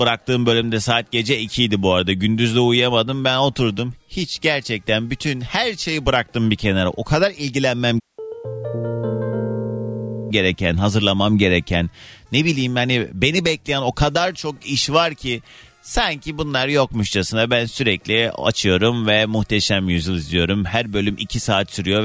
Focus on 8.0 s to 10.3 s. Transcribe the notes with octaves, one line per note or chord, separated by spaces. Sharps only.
A4
A#4
A#2 A4 C5
A#4 D5
A#2
A#4 D5
A3 A4 C5
C5
A3 G4 A#4